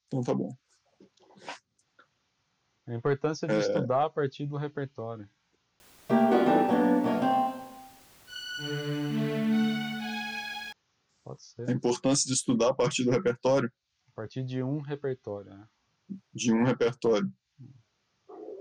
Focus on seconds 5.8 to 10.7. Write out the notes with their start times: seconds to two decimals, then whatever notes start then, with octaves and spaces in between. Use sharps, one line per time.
6.09 A3 A#3 G4
6.31 G3 B3 C#4 F4 F#4 A#4
6.46 E3 G3 C4 D#4 E4 A4
6.69 F#3 A#3 B3 C#4 D4
7.04 F#3 A3 A#3 C#5 D#5
7.20 A3 C4
8.26 F#6
8.57 D3
9.08 A3
9.49 F#5
9.98 G#5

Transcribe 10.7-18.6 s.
Pode ser. A importância de estudar a partir do repertório? A partir de um repertório, né? De um repertório.